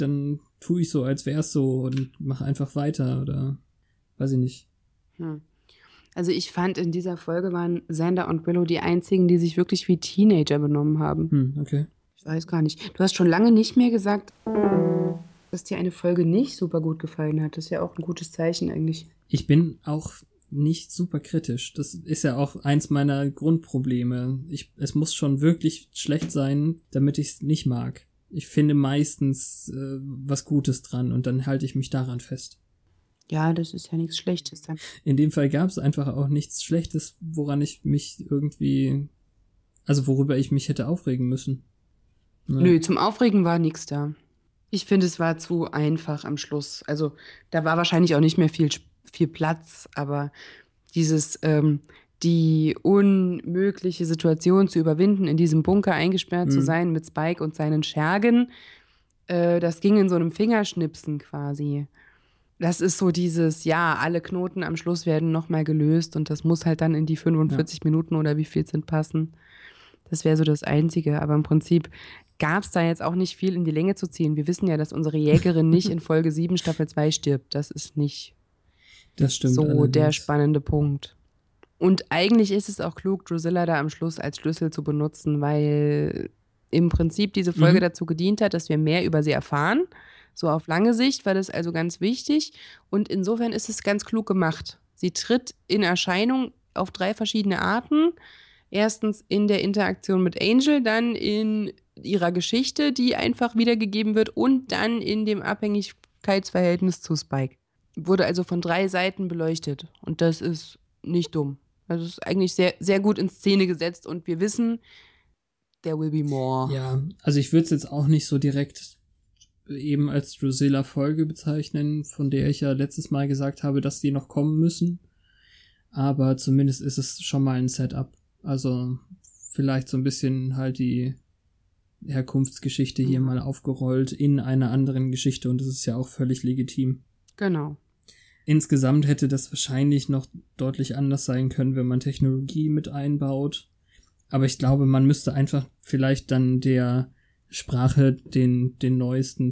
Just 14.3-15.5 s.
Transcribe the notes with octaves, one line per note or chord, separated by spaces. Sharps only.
A3
G#3
G3
E3 F#3